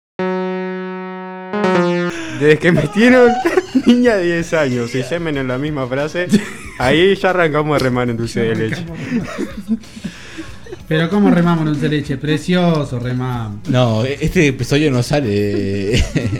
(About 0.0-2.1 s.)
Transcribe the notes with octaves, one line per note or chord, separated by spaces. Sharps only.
F#3
G#3
F#3
F3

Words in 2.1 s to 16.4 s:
Desde que metieron niña de 10 años y semen en la misma frase, ahí ya arrancamos a remar en dulce de leche. Pero cómo remamos en dulce de leche, precioso remamos. No, este episodio no sale.